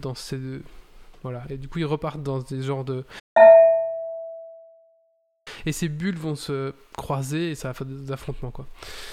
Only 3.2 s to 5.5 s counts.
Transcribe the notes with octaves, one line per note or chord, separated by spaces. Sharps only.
E5 A5